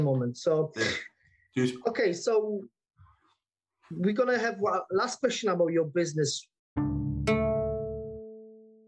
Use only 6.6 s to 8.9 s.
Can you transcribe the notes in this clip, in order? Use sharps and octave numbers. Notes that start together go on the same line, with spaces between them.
D1 C#2 D4
A3